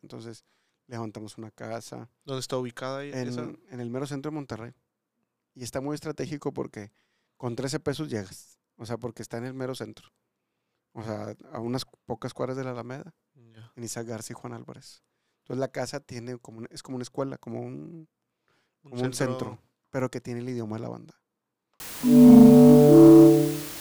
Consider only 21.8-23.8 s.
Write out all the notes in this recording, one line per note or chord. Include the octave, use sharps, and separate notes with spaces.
D3 B3
B3
A3
B3
D4
E4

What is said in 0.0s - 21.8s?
Entonces levantamos una casa ¿Dónde está ubicada esa? en, en el mero centro de Monterrey. Y está muy estratégico porque con 13 pesos llegas. O sea, porque está en el mero centro. O sea, a unas pocas cuadras de la Alameda, Ya. en Isaac García y Juan Álvarez. Entonces la casa tiene como un- es como una escuela, como un, como un centro, pero que tiene el idioma de la banda.